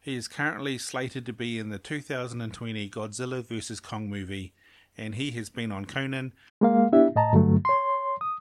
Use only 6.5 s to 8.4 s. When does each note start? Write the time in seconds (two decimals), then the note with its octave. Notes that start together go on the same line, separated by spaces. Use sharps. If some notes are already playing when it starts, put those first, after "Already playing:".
6.61 G#3 A#3 F5
6.92 B3 D4 E4 G4 E5
7.16 A2 D#5 A5 A#5
7.33 G2 D3 F#3 A3
7.65 C#5 C6
8.21 D#6